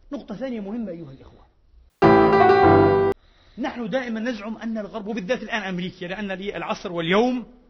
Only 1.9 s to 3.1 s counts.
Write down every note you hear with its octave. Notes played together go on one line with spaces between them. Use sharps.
A1 A2 E3 G4
G4
F#4
G4
G1 G2 E3